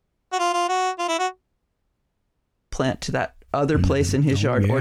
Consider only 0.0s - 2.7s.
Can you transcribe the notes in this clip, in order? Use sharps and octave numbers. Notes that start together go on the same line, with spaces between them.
F#4
F4
F4
F#4
F4
E4
F#4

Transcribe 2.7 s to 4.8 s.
plant to that other place in his yard or